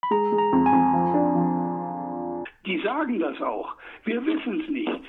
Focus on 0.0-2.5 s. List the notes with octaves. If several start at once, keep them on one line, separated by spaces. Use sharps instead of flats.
B5
G#3 A#5
G#3
A#5
F2
G#5
F2
F3
D4
F3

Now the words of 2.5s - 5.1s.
die sagen das auch. Wir wissen es nicht.